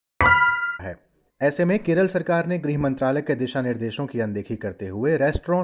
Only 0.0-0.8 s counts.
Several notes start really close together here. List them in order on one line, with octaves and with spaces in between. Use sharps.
B6 B5 F6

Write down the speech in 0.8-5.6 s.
है। ऐसे में केरल सरकार ने गृह मंत्रालय के दिशा निर्देशों की अनदेखी करते हुए रेस्टोरों,